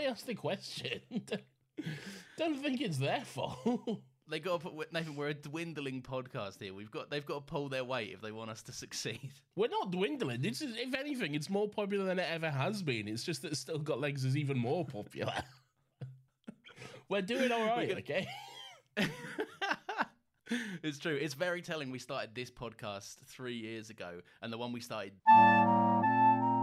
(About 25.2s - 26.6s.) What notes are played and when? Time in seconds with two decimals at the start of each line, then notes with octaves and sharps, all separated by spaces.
25.27 A2 G3 A#3 A5
25.65 A#5
26.02 A#2 A3 C4 A5
26.40 A#5